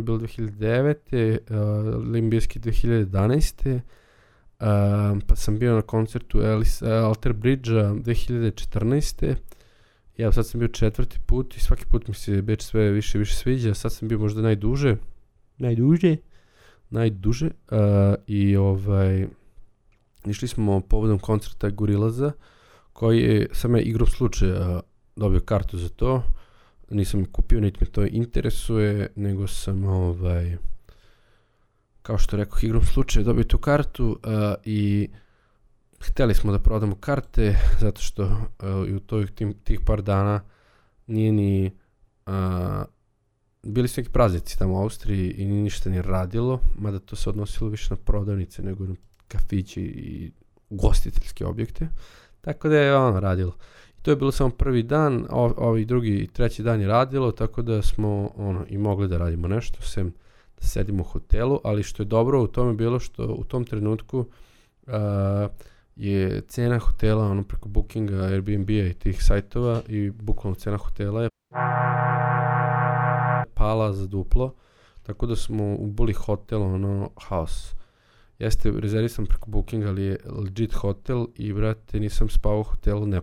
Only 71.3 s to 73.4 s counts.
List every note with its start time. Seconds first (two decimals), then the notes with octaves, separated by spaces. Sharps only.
71.54 B2 D#3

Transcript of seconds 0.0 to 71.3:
bilo 2009. Uh, Limp Bizkit 2011. Uh, pa sam bio na koncertu Alice, uh, Alter Bridge-a 2014. Ja sad sam bio četvrti put i svaki put mi se Beč sve više više sviđa. Sad sam bio možda najduže. Najduže? Najduže. Uh, I ovaj, išli smo povodom koncerta Gorillaza, koji je, sam je igrom slučaja dobio kartu za to. Nisam kupio, niti me to interesuje, nego sam ovaj, kao što rekao, igrom slučaja dobio tu kartu uh, i hteli smo da prodamo karte, zato što uh, u toj, tim, tih par dana nije ni uh, bili su neki praznici tamo u Austriji i nije ništa ni radilo, mada to se odnosilo više na prodavnice nego na kafići i gostiteljske objekte. Tako da je ono radilo. To je bilo samo prvi dan, ovaj drugi i treći dan je radilo, tako da smo ono, i mogli da radimo nešto, sem da sedimo u hotelu, ali što je dobro u tome bilo što u tom trenutku uh, je cena hotela ono preko bookinga Airbnb-a i tih sajtova i bukvalno cena hotela je